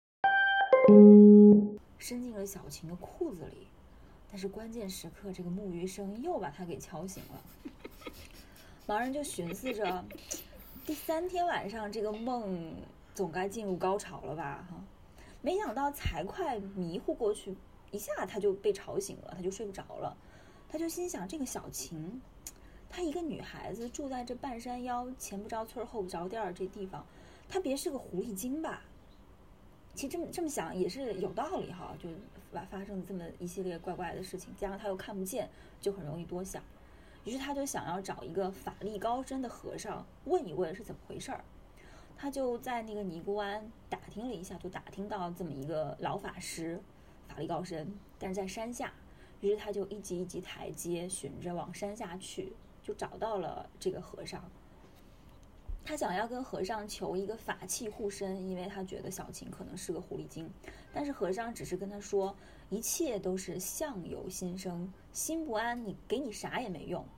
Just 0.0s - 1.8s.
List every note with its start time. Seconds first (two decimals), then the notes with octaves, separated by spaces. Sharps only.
0.24 G5
0.73 C5
0.88 G#3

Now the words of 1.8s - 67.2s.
伸进了小晴的裤子里，但是关键时刻，这个木鱼声又把他给敲醒了。盲人就寻思着，第三天晚上这个梦总该进入高潮了吧？哈，没想到才快迷糊过去，一下他就被吵醒了，他就睡不着了。他就心想，这个小晴，她一个女孩子住在这半山腰，前不着村后不着店儿这地方，她别是个狐狸精吧？其实这么这么想也是有道理哈，就发发生这么一系列怪怪的事情，加上他又看不见，就很容易多想。于是他就想要找一个法力高深的和尚问一问是怎么回事儿。他就在那个尼姑庵打听了一下，就打听到这么一个老法师，法力高深，但是在山下。于是他就一级一级台阶寻着往山下去，就找到了这个和尚。他想要跟和尚求一个法器护身，因为他觉得小晴可能是个狐狸精。但是和尚只是跟他说，一切都是相由心生，心不安，你给你啥也没用。